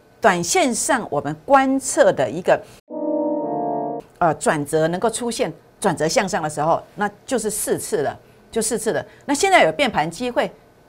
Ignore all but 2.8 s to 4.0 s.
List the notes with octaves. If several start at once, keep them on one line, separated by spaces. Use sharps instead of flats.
F3 B3 D4 D#4
D3 D#3 F3 A3 A#3 C#4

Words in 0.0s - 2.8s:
短线上我们观测的一个。